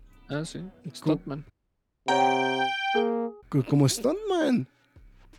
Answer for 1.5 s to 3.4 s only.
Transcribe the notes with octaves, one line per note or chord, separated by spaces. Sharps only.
C3 C#5 F#5 G5 A#5
A#3 G#4